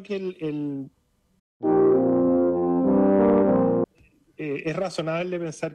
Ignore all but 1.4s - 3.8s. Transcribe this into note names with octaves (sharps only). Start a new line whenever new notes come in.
A#2 F3 D#4 G4
C4 F4
F2 F3
C4
G2 G3
A#3
A#2 F3 C4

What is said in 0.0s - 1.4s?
que el,